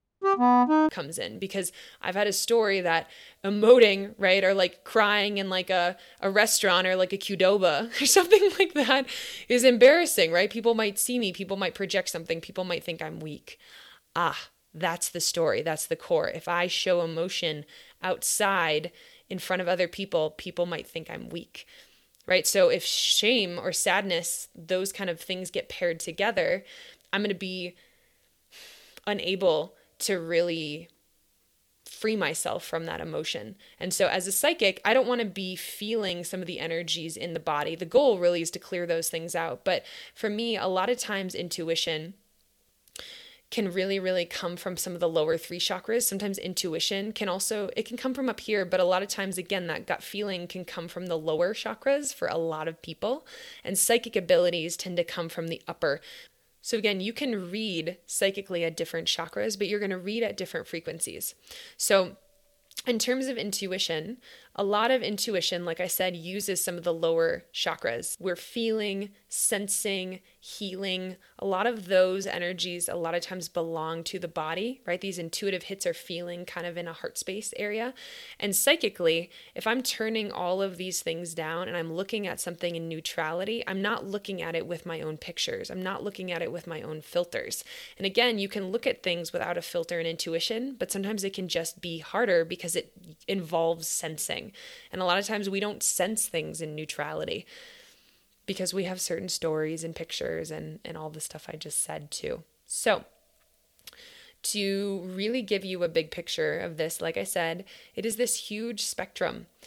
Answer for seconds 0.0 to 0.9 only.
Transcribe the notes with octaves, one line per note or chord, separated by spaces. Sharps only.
G4
B3
D#4